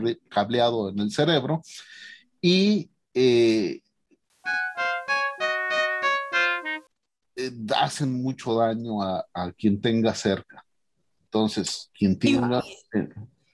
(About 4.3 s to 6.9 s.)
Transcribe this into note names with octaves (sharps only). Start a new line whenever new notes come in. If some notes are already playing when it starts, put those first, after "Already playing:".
F#5 G#5
C5 F5
C#5 G#5
F#4 D#5
D#5
C#5
F4 C5
D#4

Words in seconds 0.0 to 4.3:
cableado en el cerebro y eh,